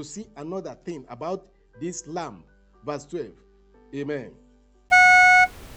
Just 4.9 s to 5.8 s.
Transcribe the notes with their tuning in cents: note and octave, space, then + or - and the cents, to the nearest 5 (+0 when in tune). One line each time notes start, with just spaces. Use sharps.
F#5 -20